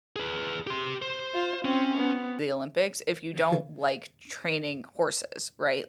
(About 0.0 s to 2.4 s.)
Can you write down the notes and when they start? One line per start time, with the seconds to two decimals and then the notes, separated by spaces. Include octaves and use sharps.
0.16 G#4 B4
0.67 G4 C6
1.02 C5
1.34 F4
1.65 C4 C#4
1.98 B3